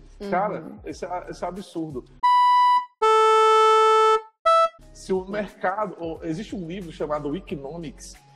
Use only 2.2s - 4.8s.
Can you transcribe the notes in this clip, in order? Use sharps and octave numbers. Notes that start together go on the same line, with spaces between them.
B5
A4
E5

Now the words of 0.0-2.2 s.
Uhum. Cara, esse é, esse é absurdo.